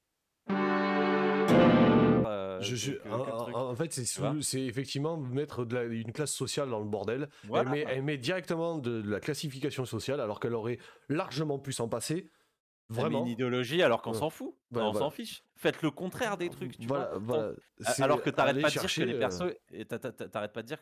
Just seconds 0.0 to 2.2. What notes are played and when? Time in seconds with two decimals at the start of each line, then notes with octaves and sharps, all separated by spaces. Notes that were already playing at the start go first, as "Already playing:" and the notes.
0.49 D3 G3 F#4
1.48 D#2 B2 E3 F3 A3 A#3 C4 D4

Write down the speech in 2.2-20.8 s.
euh, Je que- en, truc. fait, c'est effectivement mettre de la- une classe sociale dans le bordel. Voilà. Elle, met, elle met directement de, de la classification sociale alors qu'elle aurait largement pu s'en passer. Vraiment. une idéologie alors qu'on Ouais. s'en fout. Ouais, on voilà. s'en fiche. Faites le contraire des trucs, tu Voilà, vois. C'est Alors que t'arrêtes pas de dire que les euh, persos, t'arrêtes pas de dire